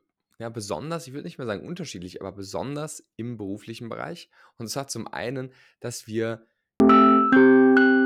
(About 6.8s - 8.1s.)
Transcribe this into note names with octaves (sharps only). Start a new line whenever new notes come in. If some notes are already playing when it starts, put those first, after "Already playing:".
Already playing: A3 C4 G4
E6
C4 G4 G6
F#6